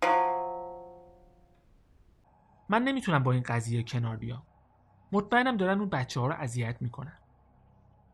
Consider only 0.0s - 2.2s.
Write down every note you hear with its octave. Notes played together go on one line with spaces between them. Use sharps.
F3 F#3